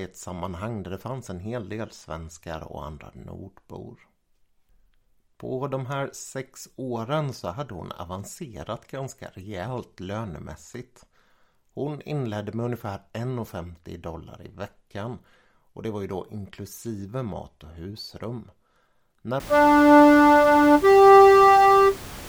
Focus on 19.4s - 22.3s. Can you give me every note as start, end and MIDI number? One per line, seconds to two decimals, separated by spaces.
19.50 20.75 62
20.83 21.88 67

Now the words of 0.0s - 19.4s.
i ett sammanhang där det fanns en hel del svenskar och andra nordbor. På de här sex åren så hade hon avancerat ganska rejält lönemässigt. Hon inledde med ungefär 1,50 dollar i veckan och det var ju då inklusive mat och husrum. När